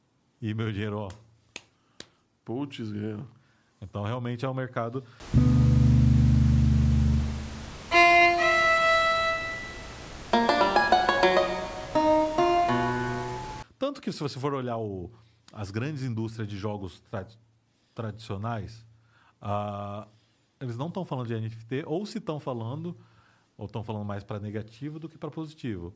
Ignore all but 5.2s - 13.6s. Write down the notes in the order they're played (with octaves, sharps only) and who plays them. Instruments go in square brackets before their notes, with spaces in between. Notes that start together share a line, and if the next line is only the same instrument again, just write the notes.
[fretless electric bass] D2 B2 B3
[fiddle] F4
E5
[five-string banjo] A#3
D4
G3
G#5
F#5
C#5
F#3
D#5
[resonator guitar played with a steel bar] D#4
F4
B2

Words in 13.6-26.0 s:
Tanto que, se você for olhar o- as grandes indústrias de jogos tra- tradicionais, ah, eles não estão falando de NFT, ou se estão falando, ou estão falando mais para negativo do que para positivo.